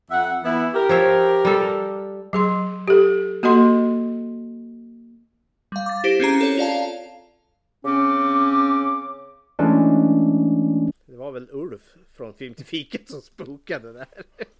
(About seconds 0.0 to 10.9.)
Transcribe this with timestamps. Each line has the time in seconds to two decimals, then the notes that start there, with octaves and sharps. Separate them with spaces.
0.11 F2 E5 F#5
0.44 E3 B3 E4
0.74 G4 A#4
0.89 F3 C#5 E5
1.45 G3 A4
2.33 F#3 G#4 C6
2.88 G4 A4
3.43 A#3 F#4 A4 D#5 C6
5.72 G3 F5
5.86 D6 A6
6.04 E4 G4 C5 A#6 D7
6.20 C4 C#4 G#4 A#5
6.41 A4 C#5
6.57 F4 D5 F5 A5
7.85 C#3 C4 C#4 D6
9.59 E3 G#3 A3 C#4 D4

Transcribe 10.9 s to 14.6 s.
Det var väl Ulf från Film till fiket som spokade där.